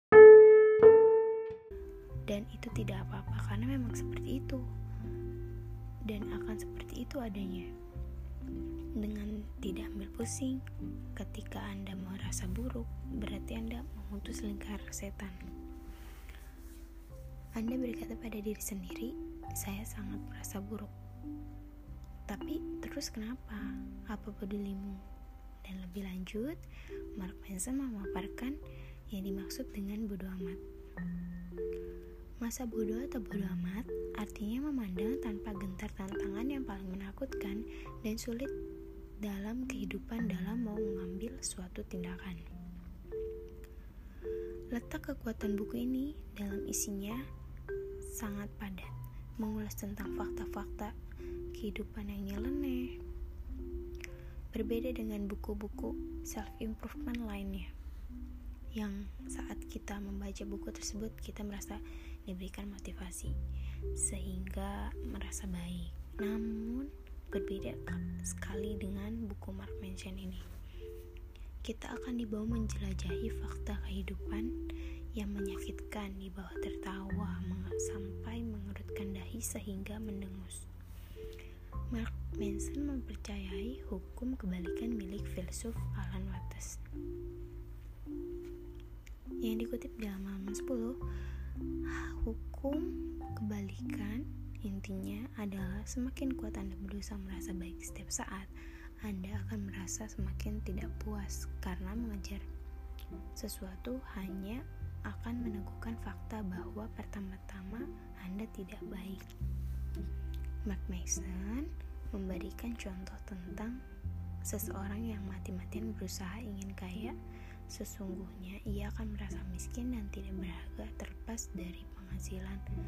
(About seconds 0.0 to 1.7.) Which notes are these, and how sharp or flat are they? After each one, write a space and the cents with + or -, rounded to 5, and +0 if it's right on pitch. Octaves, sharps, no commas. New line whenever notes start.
A4 -30
A4 +20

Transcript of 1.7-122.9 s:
dan itu tidak apa-apa karena memang seperti itu. Dan akan seperti itu adanya. Dengan tidak ambil pusing ketika Anda merasa buruk berarti Anda memutus lingkar setan anda berkata pada diri sendiri, saya sangat merasa buruk. Tapi terus kenapa? Apa pedulimu? Dan lebih lanjut, Mark Manson memaparkan yang dimaksud dengan bodoh amat. Masa bodoh atau bodoh amat artinya memandang tanpa gentar tantangan yang paling menakutkan dan sulit dalam kehidupan dalam mau mengambil suatu tindakan. Letak kekuatan buku ini dalam isinya sangat padat, mengulas tentang fakta-fakta kehidupan yang nyeleneh. Berbeda dengan buku-buku self-improvement lainnya, yang saat kita membaca buku tersebut kita merasa diberikan motivasi, sehingga merasa baik. Namun, berbeda sekali dengan buku Mark Manson ini. Kita akan dibawa menjelajahi fakta kehidupan yang menyakitkan di bawah tertawa sampai mengerutkan dahi sehingga mendengus. Mark Manson mempercayai hukum kebalikan milik filsuf Alan Watts. Yang dikutip dalam halaman 10, hukum kebalikan intinya adalah semakin kuat Anda berusaha merasa baik setiap saat, Anda akan merasa semakin tidak puas karena mengejar sesuatu hanya akan meneguhkan fakta bahwa pertama-tama Anda tidak baik. Mark Mason memberikan contoh tentang seseorang yang mati-matian berusaha ingin kaya, sesungguhnya ia akan merasa miskin dan tidak berharga terlepas dari penghasilan